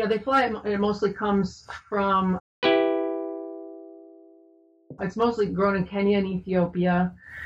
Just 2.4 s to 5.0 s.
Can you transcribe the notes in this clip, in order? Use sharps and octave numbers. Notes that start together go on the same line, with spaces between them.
E4 G4 B4